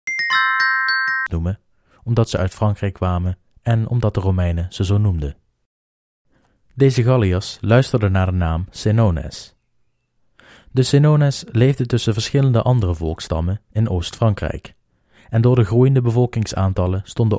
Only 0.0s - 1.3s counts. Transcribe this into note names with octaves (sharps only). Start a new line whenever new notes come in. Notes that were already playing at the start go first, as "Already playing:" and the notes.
C7
A#6
C6 E6 G6 A6
G6 A#6
G6
A#6